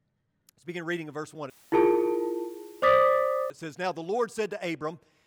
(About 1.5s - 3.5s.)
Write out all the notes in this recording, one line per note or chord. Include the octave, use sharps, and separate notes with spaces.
E4 F4 G#4 A#4 A5
C5 D5 D6 D#6 A6 B6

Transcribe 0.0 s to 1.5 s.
Let's begin reading in verse 1.